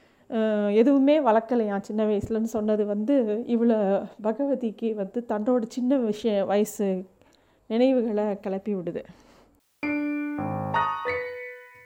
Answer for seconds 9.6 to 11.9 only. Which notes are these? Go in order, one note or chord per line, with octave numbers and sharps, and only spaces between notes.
D4 C7 D7
G#1
A5 A#5 C#6 D#6 F#6 A#6
B4 A6 B6 C#7